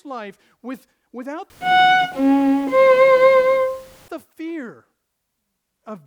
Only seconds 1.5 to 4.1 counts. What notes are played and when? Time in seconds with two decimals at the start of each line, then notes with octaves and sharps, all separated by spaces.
1.64 F#5
2.16 C#4
2.70 C5